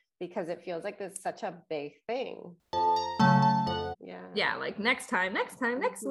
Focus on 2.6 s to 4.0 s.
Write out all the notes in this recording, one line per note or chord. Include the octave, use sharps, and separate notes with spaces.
F2 A5
A#5
C#3 F#3 A3 A5
A5
F2 F#5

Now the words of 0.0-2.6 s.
because it feels like it's such a big thing.